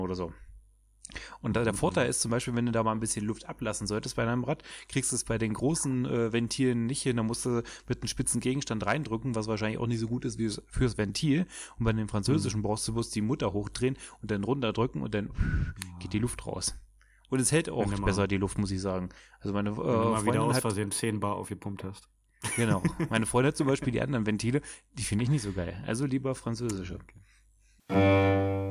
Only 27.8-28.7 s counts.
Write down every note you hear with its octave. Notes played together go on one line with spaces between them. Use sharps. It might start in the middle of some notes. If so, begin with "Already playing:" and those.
G2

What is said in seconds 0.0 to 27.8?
oder so. Und da der Vorteil ist zum Beispiel, wenn du da mal ein bisschen Luft ablassen solltest bei deinem Rad, kriegst du es bei den großen äh, Ventilen nicht hin. Da musst du mit einem spitzen Gegenstand reindrücken, was wahrscheinlich auch nicht so gut ist wie fürs Ventil. Und bei den französischen brauchst du bloß die Mutter hochdrehen und dann runterdrücken und dann geht die Luft raus. Und es hält auch mal- besser die Luft, muss ich sagen. Also meine äh, Wenn du mal wieder Freundin aus hat, Versehen 10 Bar aufgepumpt hast. genau, meine Freundin hat zum Beispiel die anderen Ventile, die finde ich nicht so geil. Also lieber französische.